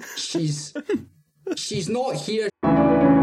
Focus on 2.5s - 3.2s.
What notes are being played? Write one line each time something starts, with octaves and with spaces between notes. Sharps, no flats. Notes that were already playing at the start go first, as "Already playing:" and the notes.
D2 C#3 E3 E5
D5
B4
C#3 E3 C#5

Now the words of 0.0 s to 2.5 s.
she's she's not here.